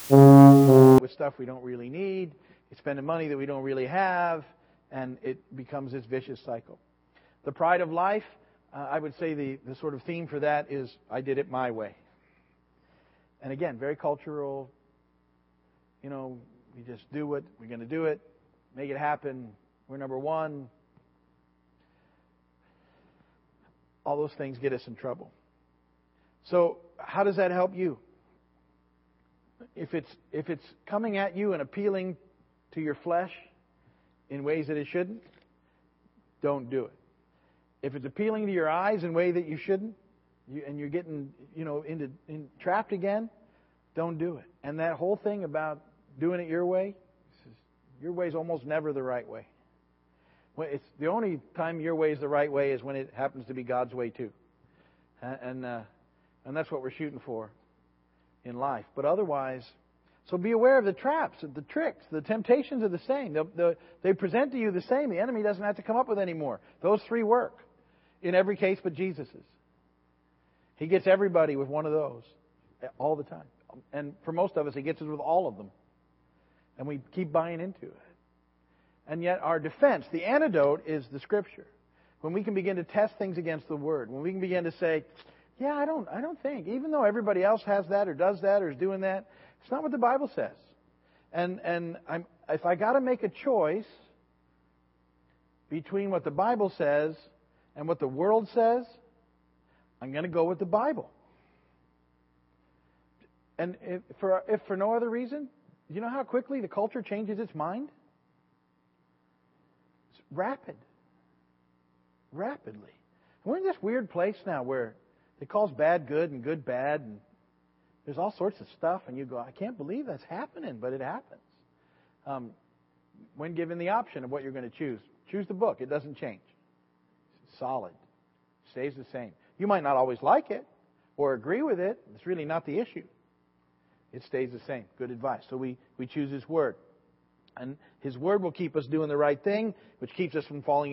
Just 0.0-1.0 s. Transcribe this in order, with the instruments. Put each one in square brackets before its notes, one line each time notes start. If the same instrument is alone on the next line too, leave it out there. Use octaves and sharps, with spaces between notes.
[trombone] C#3
C3